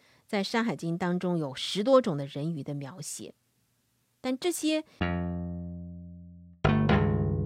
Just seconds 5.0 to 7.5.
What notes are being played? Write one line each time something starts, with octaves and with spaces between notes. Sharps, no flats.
F2
G1 A3
C#2 G2 D#3 G#3